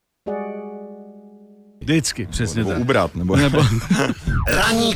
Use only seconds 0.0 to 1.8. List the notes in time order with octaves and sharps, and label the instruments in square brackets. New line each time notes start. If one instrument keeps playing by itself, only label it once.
[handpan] G3 G#3 F#4 G#4 D5 F#5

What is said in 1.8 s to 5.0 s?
Vždycky, přesně nebo, tak. Nebo ubrat, nebo... nebo... Ranní